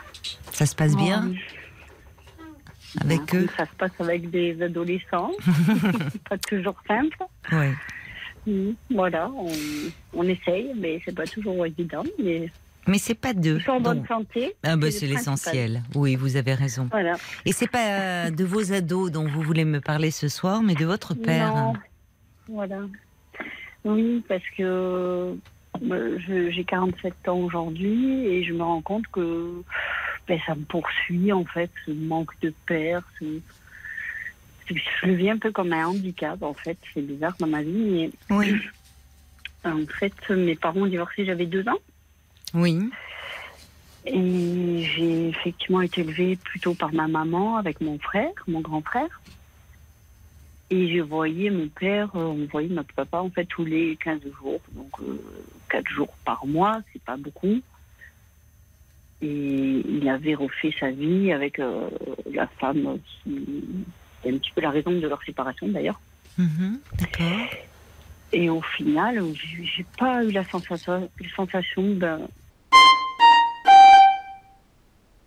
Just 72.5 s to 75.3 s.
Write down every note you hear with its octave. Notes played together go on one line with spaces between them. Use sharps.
C6
A#5
G5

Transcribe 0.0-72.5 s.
Ça se passe bien avec eux Ça se passe avec des adolescents. pas toujours simple. Oui. Voilà, on, essaye, mais c'est pas toujours évident. Mais, mais c'est pas deux. Ils sont en bonne santé. Ah bah c'est l'essentiel. Oui, vous avez raison. Voilà. Et c'est pas de vos ados dont vous voulez me parler ce soir, mais de votre père. Non. Voilà. Oui, parce que euh, j'ai 47 ans aujourd'hui et je me rends compte que ben, ça me poursuit en fait, ce manque de père. Je le vis un peu comme un handicap en fait, c'est bizarre dans ma vie. Mais oui. En fait, mes parents ont divorcé, j'avais deux ans. Oui. Et j'ai effectivement été élevée plutôt par ma maman avec mon frère, mon grand frère. Et je voyais mon père, euh, on voyait notre papa en fait tous les 15 jours, donc euh, 4 jours par mois, c'est pas beaucoup. Et il avait refait sa vie avec euh, la femme qui est un petit peu la raison de leur séparation d'ailleurs. Mhm, d'accord. Et au final, j'ai pas eu la sensation, la sensation ben,